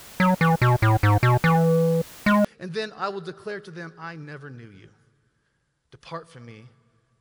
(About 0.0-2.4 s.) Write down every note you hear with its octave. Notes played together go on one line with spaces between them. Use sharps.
F#3
E3
B2
A2
G#2
B2
E3
G#3